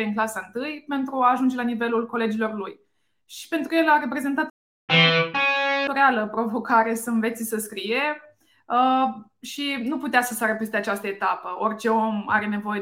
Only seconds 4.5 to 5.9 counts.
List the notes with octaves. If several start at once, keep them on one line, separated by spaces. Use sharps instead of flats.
E3 C4
C#4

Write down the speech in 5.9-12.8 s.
o reală provocare să învețe să scrie uh, și nu putea să sară peste această etapă. Orice om are nevoie